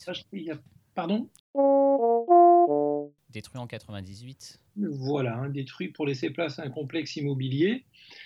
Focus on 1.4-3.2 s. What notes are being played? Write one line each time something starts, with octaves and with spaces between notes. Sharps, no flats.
C#4
A#3
F4
D3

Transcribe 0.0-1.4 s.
racheté il y a- Pardon?